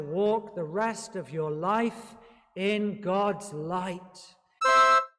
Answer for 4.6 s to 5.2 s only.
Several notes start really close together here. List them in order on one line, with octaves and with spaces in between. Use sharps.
E6 C5 E5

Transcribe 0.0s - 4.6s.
walk the rest of your life in God's light,